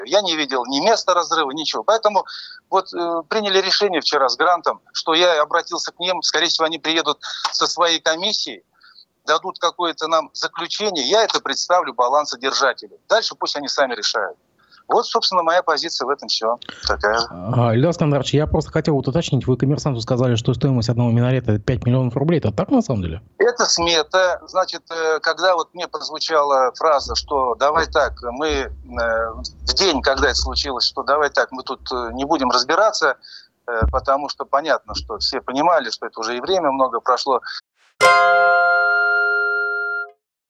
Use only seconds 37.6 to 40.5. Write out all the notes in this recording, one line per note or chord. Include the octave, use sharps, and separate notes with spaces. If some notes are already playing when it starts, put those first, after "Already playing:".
G#4 C5 F5 F6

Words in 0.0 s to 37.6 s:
Я не видел ни места разрыва, ничего. Поэтому вот э, приняли решение вчера с грантом, что я обратился к ним. Скорее всего, они приедут со своей комиссией, дадут какое-то нам заключение. Я это представлю балансодержателю. Дальше пусть они сами решают. Вот, собственно, моя позиция в этом все такая. А, Илья Скандарович, я просто хотел вот уточнить. Вы коммерсанту сказали, что стоимость одного минарета 5 миллионов рублей. Это так на самом деле? Это смета. Значит, э, когда вот мне прозвучала фраза, что давай так, мы э, в день, когда это случилось, что давай так, мы тут э, не будем разбираться, потому что понятно, что все понимали, что это уже и время много прошло,